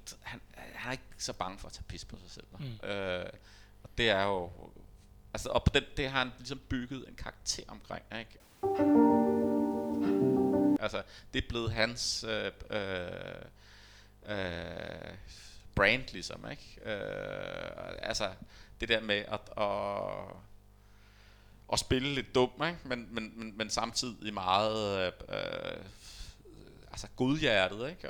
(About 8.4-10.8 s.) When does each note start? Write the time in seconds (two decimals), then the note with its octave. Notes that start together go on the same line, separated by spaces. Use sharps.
8.63 G4
8.79 D4
8.95 A#3
9.10 A#3
9.26 G4
9.42 D4
9.58 A#3
9.73 A#3
9.90 D4
10.05 G3
10.21 C3
10.37 G4
10.53 D4